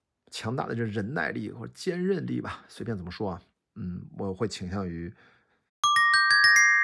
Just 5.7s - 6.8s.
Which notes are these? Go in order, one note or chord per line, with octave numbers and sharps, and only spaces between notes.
D6
A#6
G6
G#6
A#6
C7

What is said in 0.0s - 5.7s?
强大的这忍耐力或者坚韧力吧，随便怎么说啊，嗯，我会倾向于